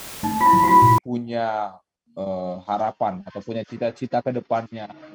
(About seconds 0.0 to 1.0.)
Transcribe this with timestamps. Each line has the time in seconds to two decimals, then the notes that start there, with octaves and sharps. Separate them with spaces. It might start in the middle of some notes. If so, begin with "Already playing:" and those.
0.23 A3 D#4
0.41 F4
0.46 E4
0.53 F#3
0.64 F#4
0.68 F4
0.82 A#2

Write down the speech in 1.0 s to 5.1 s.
punya uh, harapan atau punya cita-cita ke depannya